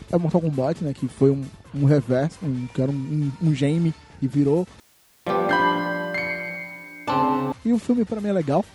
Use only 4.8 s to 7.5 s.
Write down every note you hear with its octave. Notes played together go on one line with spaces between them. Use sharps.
F3 G3 B3 G4
D4 B5 G6 C7
C7 C#7
D2 C#3 C4 D4 A5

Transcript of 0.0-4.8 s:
É Mortal Kombat, né? Que foi um, um reverso, um, que era um, um, um game e virou.